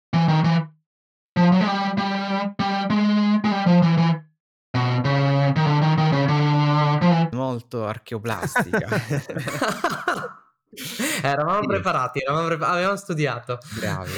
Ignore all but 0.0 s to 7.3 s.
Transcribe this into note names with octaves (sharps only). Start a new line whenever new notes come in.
E3
D#3
E3
F3
F#3
G#3
G3
G3
G3
G#3
G#3
G3
F3
E3
E3
B2
C#3
D#3
D3
D#3
D#3
C#3
D3
F3
E3